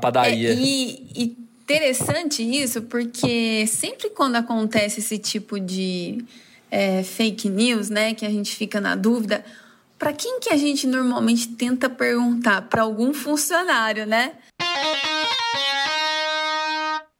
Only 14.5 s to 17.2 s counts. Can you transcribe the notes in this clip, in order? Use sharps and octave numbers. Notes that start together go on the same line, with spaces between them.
F4
C#4
D#4
C#4
D#4
A#4
C5
A#4
C#4
D#4